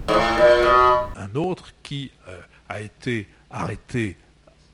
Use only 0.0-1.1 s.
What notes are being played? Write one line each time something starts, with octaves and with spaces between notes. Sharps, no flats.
G#2
A2
A#2
B2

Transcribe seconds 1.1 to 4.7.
un autre qui euh, a été arrêté